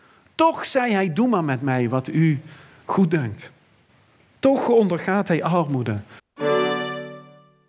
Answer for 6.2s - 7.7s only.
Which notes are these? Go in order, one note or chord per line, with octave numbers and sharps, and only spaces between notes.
D3 F#3 B3 D4 D5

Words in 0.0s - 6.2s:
Toch zei hij, doe maar met mij wat u goed dunkt. Toch ondergaat hij armoede.